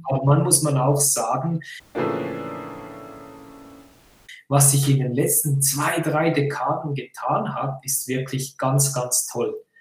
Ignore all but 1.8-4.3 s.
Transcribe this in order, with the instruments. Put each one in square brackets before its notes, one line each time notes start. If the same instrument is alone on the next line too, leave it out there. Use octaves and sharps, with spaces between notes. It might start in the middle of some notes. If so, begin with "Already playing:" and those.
[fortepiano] A2 C#3 E3 F3 A#3 D4